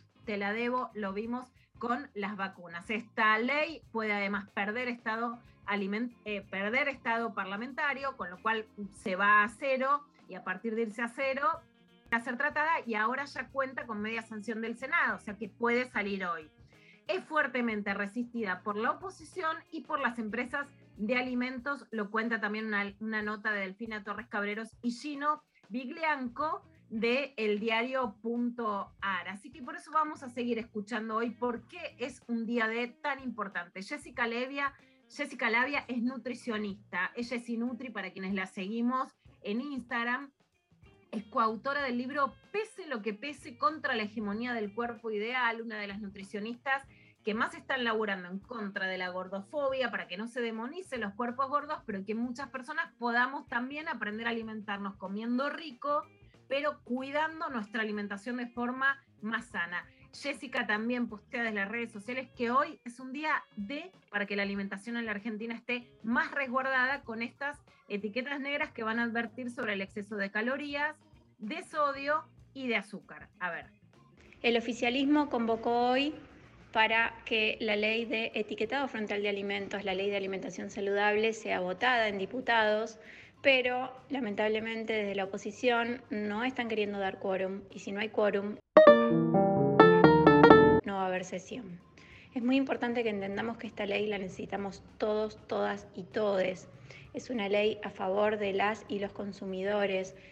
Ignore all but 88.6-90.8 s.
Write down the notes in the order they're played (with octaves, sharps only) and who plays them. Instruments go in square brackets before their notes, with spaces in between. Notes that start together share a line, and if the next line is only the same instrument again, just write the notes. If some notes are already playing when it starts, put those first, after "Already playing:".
[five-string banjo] D#5
[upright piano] A#3 [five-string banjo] D5
[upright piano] E3
G3
C#3
[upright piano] F3 [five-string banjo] A4
[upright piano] D#2 [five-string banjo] A#4
[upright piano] D3 [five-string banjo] A4
[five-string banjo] A#4
[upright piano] E1 [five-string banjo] A4